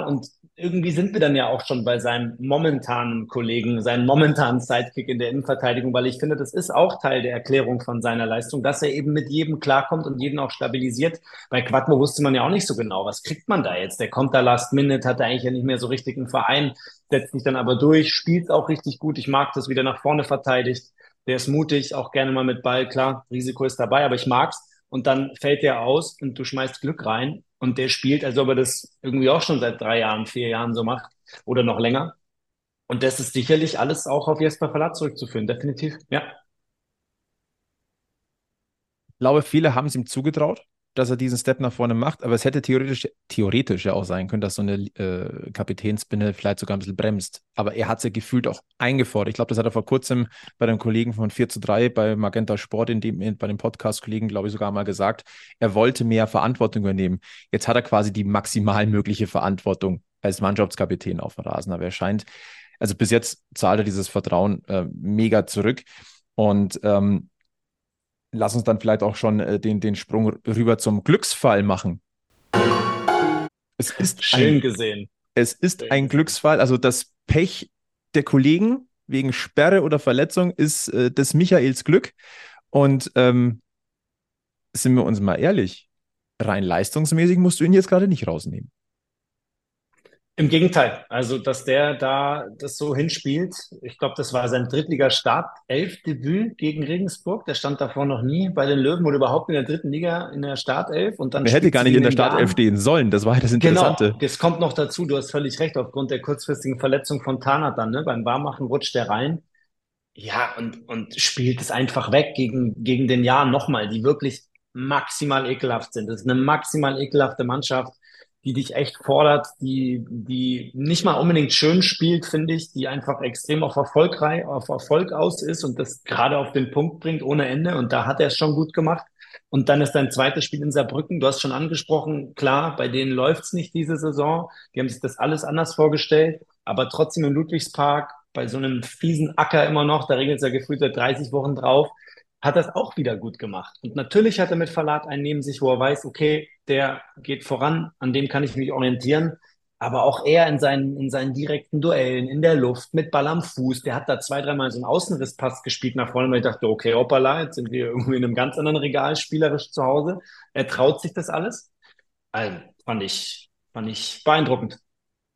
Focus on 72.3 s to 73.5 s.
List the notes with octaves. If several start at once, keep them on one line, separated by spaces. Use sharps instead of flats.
A#2 F#3 G3 A3 B3
C#6
F4 G#4 F#5
D#3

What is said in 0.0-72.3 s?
Und irgendwie sind wir dann ja auch schon bei seinem momentanen Kollegen, seinem momentanen Sidekick in der Innenverteidigung, weil ich finde, das ist auch Teil der Erklärung von seiner Leistung, dass er eben mit jedem klarkommt und jeden auch stabilisiert. Bei Quattro wusste man ja auch nicht so genau, was kriegt man da jetzt? Der kommt da last minute, hat eigentlich ja nicht mehr so richtig einen Verein, setzt sich dann aber durch, spielt auch richtig gut. Ich mag das, wieder nach vorne verteidigt. Der ist mutig, auch gerne mal mit Ball. Klar, Risiko ist dabei, aber ich mag's. Und dann fällt der aus und du schmeißt Glück rein und der spielt, als ob er das irgendwie auch schon seit drei Jahren, vier Jahren so macht oder noch länger. Und das ist sicherlich alles auch auf Jesper Verlat zurückzuführen, definitiv, ja. Ich glaube, viele haben es ihm zugetraut dass er diesen Step nach vorne macht, aber es hätte theoretisch, theoretisch ja auch sein können, dass so eine äh, Kapitänsbinde vielleicht sogar ein bisschen bremst. Aber er hat sie gefühlt auch eingefordert. Ich glaube, das hat er vor kurzem bei den Kollegen von 4 zu 3 bei Magenta Sport, in dem, bei den Podcast-Kollegen, glaube ich, sogar mal gesagt, er wollte mehr Verantwortung übernehmen. Jetzt hat er quasi die maximal mögliche Verantwortung als Mannschaftskapitän auf dem Rasen. Aber er scheint, also bis jetzt zahlt er dieses Vertrauen äh, mega zurück. Und ähm, lass uns dann vielleicht auch schon äh, den, den Sprung rüber zum Glücksfall machen.